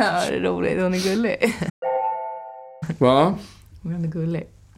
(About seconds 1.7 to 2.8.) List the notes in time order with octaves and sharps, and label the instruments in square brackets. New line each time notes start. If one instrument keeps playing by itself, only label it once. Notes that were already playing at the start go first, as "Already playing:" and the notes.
[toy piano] C5 E5 G5 A5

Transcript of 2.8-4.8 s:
Va? Hon är gullig.